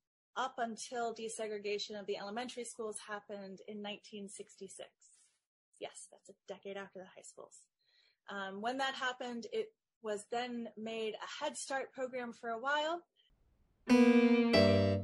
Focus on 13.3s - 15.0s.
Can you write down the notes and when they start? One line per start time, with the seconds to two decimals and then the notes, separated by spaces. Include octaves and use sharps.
13.90 A#3 B3
14.54 G2 E5